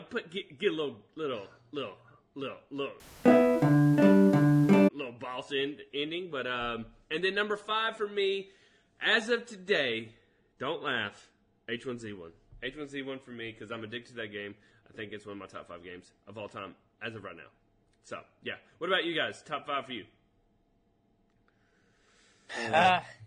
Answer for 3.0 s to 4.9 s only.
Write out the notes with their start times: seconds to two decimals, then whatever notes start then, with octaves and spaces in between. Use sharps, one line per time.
3.26 B3 E4
3.62 D3
3.98 G3 D4
4.33 D3
4.69 G3 D4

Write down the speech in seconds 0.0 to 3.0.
put get, get a little, little, little, little, little,